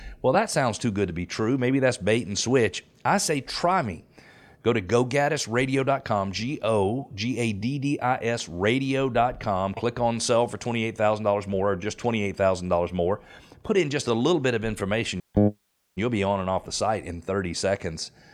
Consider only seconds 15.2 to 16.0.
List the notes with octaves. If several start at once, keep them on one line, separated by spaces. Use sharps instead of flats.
G#2